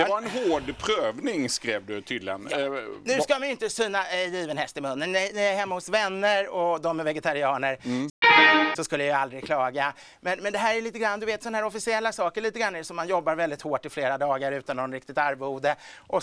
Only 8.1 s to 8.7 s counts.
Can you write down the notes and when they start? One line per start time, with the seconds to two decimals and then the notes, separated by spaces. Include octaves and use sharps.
8.24 A#4
8.31 G#4
8.38 D#4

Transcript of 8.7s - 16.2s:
så skulle jag aldrig klaga. Men, men det här är lite grann, du vet sådana här officiella saker, lite grann är det som man jobbar väldigt hårt i flera dagar utan någon riktigt arvode och